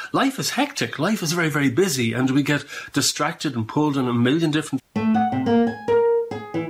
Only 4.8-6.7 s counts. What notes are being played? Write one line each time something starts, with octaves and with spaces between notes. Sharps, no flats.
A3
F#5
C3
A#3
G#5
A#4
G#4
E3